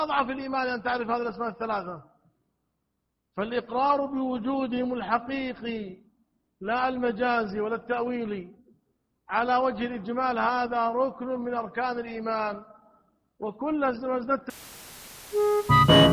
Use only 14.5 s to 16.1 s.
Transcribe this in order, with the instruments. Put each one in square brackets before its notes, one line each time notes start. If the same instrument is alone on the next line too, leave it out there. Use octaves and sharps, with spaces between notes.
[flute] G#4
[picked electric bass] D2 A2 C#3 [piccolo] B5 [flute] D#6
[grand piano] D1 C#2 C#4 [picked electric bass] D#3 E3 A3 [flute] D#5 [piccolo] F#7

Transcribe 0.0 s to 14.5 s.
أضعف الإيمان أن تعرف هذه الأسماء الثلاثة. فالإقرار بوجودهم الحقيقي لا المجازي ولا التأويلي على وجه الإجمال هذا ركن من أركان الإيمان. وكل ما ازددت